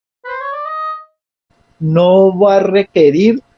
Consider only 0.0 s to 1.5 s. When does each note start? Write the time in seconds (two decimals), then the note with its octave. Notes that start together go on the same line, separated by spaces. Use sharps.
0.25 B4
0.28 C5
0.40 C#5
0.53 D5
0.66 D#5